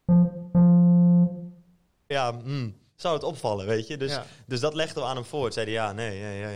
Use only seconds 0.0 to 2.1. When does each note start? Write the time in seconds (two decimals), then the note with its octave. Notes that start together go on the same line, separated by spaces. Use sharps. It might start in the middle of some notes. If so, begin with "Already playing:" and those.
0.09 F3
0.55 F3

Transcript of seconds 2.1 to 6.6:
Ja, hmm, zou het opvallen, weet je. Dus, Ja. dus dat legden we aan hem voor. Het zeiden ja, nee, nee, nee.